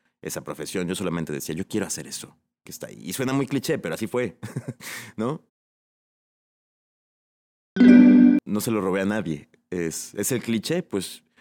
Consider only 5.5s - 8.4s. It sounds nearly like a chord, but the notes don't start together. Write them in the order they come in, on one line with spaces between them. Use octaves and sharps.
F#3 B3 G3 D4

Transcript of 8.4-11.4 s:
No se lo robé a nadie. Es, es el cliché, pues